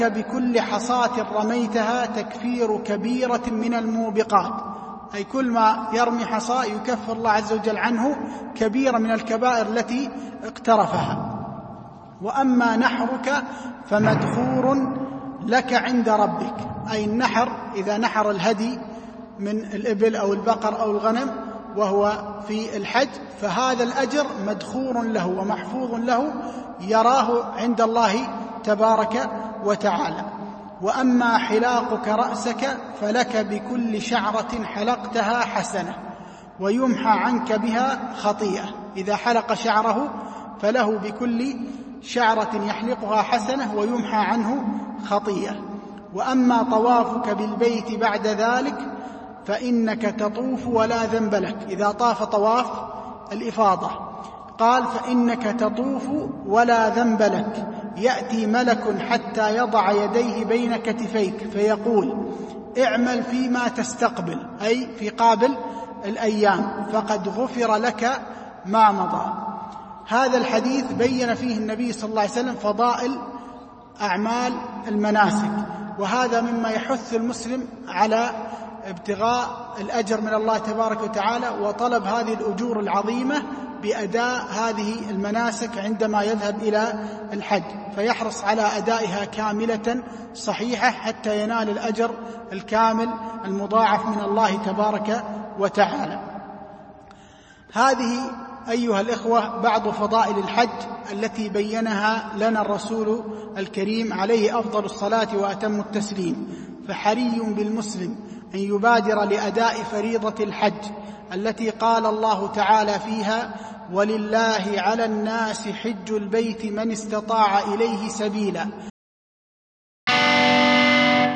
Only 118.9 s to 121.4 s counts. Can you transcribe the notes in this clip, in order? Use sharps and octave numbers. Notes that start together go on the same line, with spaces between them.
B3 D4